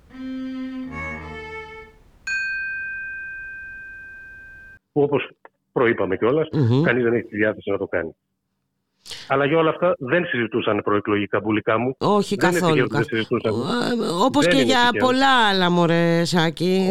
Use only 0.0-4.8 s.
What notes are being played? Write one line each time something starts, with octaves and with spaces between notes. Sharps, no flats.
C4
D#2 C#5
A4
G6 D#7